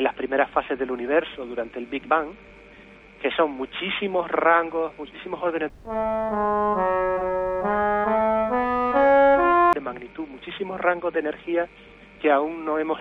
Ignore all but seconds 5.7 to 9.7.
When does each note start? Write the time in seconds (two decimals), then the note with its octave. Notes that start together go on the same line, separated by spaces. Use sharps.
5.88 A3
6.31 G#3
6.75 F#3
7.19 F#3
7.63 G#3
8.06 A3
8.50 B3
8.94 C#4
9.37 F4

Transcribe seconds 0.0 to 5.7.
las primeras fases del universo durante el Big Bang, que son muchísimos rangos, muchísimos órdenes